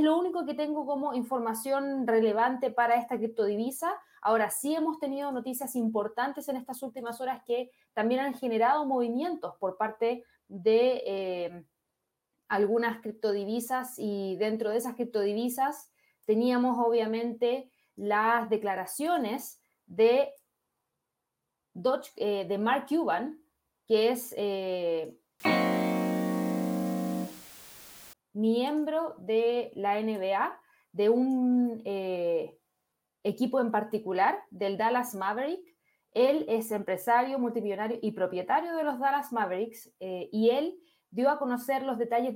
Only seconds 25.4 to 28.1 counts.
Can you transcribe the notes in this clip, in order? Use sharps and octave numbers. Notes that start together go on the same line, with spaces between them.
F#3 A#3 C4 D#4 F#4